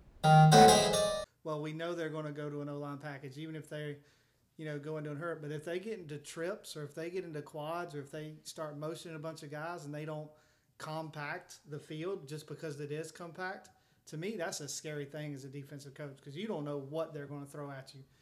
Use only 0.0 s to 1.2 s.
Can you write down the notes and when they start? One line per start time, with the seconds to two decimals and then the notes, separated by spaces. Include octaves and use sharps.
0.24 D#3
0.52 A2 B3 F#4 C5 D#5
0.68 E3 E4 G#4 C5 D#5
0.93 D5 D#5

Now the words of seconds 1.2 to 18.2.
well, we know they're going to go to an O line package, even if they, you know, go into a hurt. But if they get into trips or if they get into quads or if they start motioning a bunch of guys and they don't compact the field just because it is compact, to me, that's a scary thing as a defensive coach because you don't know what they're going to throw at you.